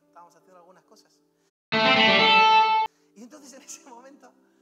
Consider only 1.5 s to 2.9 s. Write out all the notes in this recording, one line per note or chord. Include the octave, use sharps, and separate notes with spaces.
A3
C4
A3
G3
A4